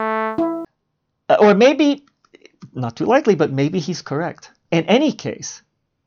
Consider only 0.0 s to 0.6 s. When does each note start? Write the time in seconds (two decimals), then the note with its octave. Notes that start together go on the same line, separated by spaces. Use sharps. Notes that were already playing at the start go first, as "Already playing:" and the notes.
Already playing: A3
0.38 E4